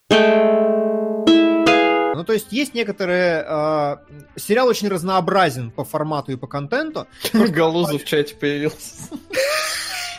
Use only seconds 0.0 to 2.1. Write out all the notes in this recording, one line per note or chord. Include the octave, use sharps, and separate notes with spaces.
G#3 A3 G5
E4 E5
G#4 B4 F5 G#5